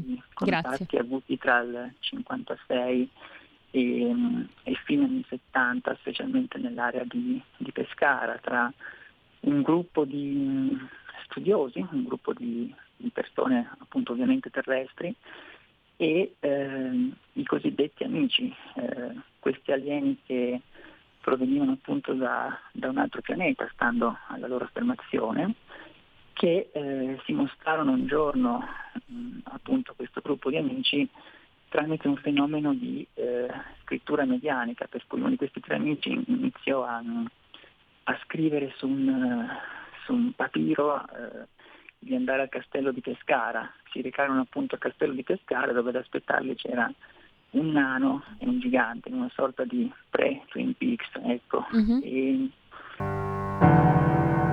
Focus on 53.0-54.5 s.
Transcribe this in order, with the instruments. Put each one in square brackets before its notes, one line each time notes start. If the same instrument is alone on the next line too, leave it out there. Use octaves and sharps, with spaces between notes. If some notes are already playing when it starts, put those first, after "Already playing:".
Already playing: [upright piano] G2 D3 G3
F1 E2 D3